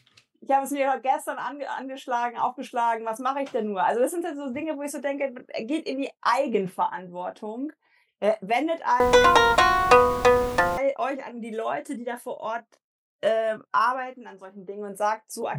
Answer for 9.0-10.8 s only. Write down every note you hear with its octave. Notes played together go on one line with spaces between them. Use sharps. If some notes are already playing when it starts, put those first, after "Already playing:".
Already playing: B3
B4
F4
A#4
F4 F#4
B3
B3
F3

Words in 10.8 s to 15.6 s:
euch an die Leute, die da vor Ort äh, arbeiten an solchen Dingen und sagt, so hm.